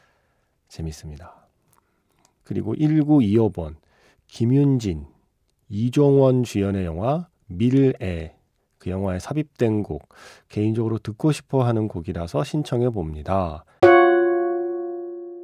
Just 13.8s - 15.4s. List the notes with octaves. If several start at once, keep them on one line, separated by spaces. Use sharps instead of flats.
F4 F#4 C#5 F#5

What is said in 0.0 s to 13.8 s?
재밌습니다. 그리고 1925번, 김윤진, 이종원 주연의 영화 밀애 그 영화에 삽입된 곡 개인적으로 듣고 싶어 하는 곡이라서 신청해 봅니다.